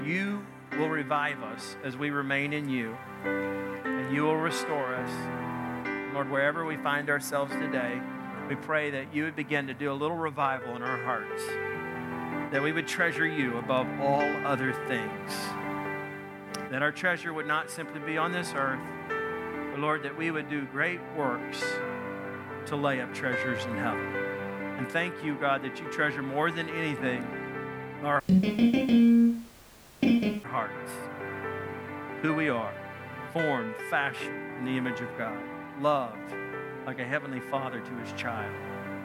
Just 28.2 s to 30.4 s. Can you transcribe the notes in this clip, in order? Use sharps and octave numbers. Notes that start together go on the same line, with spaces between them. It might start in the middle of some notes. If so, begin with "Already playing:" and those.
F#3
G#3
A#3
C4
A#3
C4
A#3
G#3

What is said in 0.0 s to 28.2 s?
you will revive us as we remain in you, and you will restore us. Lord, wherever we find ourselves today, we pray that you would begin to do a little revival in our hearts, that we would treasure you above all other things, that our treasure would not simply be on this earth, but Lord, that we would do great works to lay up treasures in heaven. And thank you, God, that you treasure more than anything our